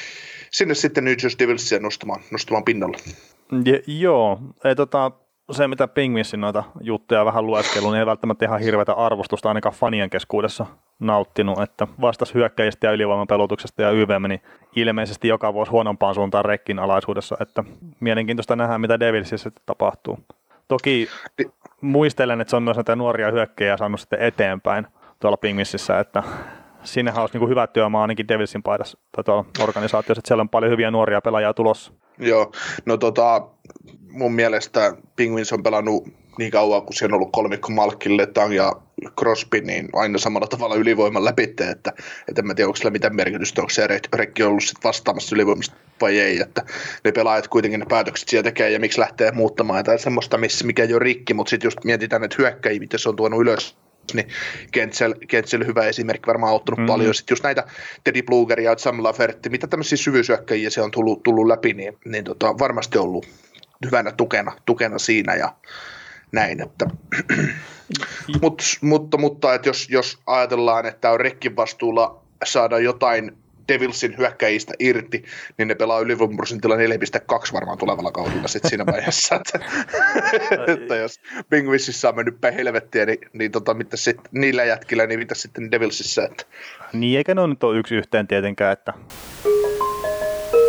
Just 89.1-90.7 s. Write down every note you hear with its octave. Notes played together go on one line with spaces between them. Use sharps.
G#4
D5
C6
D#5
D#5
A#4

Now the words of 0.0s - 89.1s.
sinne sitten New Jersey Devilsia nostamaan, nostamaan pinnalle. Je, joo, ei, tota, se mitä Pingvissin noita juttuja vähän lueskelu, niin ei välttämättä ihan hirveätä arvostusta ainakaan fanien keskuudessa nauttinut, että vastas hyökkäjistä ja ylivoimapelutuksesta ja YV meni ilmeisesti joka vuosi huonompaan suuntaan rekkin alaisuudessa, että mielenkiintoista nähdä, mitä Devilsissä tapahtuu. Toki muistelen, että se on myös näitä nuoria hyökkäjiä saanut sitten eteenpäin tuolla Pingvississä, että sinnehän olisi niin hyvä työmaa ainakin Devilsin paidassa tai tuolla organisaatiossa, että siellä on paljon hyviä nuoria pelaajia tulossa. Joo, no tota, mun mielestä Penguins on pelannut niin kauan, kun siellä on ollut kolmikko Malkille, Tang ja Crosby, niin aina samalla tavalla ylivoiman läpi, että, että en mä tiedä, onko sillä mitään merkitystä, onko se rekki ollut sit vastaamassa ylivoimasta vai ei, että ne pelaajat kuitenkin ne päätökset siellä tekee ja miksi lähtee muuttamaan tai semmoista, missä, mikä ei ole rikki, mutta sitten just mietitään, että hyökkäjiä, miten se on tuonut ylös niin Kentsel, Kentsel hyvä esimerkki, varmaan auttanut mm. paljon. Sitten just näitä Teddy Blugeria ja Sam Lafertti, mitä tämmöisiä syvyysyökkäjiä se on tullut, tullut läpi, niin, niin tota, varmasti ollut hyvänä tukena, tukena siinä ja näin. Että. Mut, mutta, mutta että jos, jos ajatellaan, että on rekkin vastuulla saada jotain Devilsin hyökkäjistä irti, niin ne pelaa ylivoimaprosentilla 4,2 varmaan tulevalla kaudella sitten siinä vaiheessa. Että, että jos Penguinsissa on mennyt päin helvettiä, niin, niin tota, mitä sit, niillä jätkillä, niin mitä sitten Devilsissä. Että. Niin, eikä ne nyt ole yksi yhteen tietenkään, että